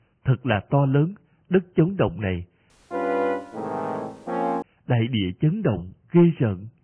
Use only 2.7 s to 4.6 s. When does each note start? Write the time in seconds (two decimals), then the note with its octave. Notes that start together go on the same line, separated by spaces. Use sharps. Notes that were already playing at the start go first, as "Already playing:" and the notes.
2.92 G2 C#4 F4 B4
3.54 A2 C3 D#3 E3 G#3 A3
4.26 F3 A#3 C4 C#4